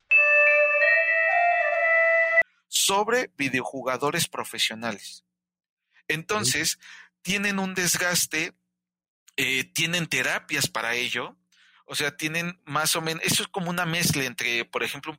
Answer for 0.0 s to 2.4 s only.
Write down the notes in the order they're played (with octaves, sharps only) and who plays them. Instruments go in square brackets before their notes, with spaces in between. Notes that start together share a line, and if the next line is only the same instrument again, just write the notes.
[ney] D5 [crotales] E7
[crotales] D7
[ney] E5 [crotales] A#6
[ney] E5
G5
F5
E5
D5
F5
E5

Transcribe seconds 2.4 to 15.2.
sobre videojugadores profesionales. Entonces, tienen un desgaste, eh, tienen terapias para ello, o sea, tienen más o menos, eso es como una mezcla entre, por ejemplo, un